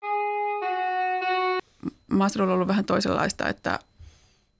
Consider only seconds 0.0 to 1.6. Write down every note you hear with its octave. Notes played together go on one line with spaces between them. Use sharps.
G#4
F#4
F#4